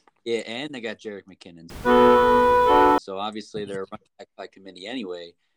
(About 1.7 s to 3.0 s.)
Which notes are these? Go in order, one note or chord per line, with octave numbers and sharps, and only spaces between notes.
B3 F#4 A4 B4
D4 F#4 A4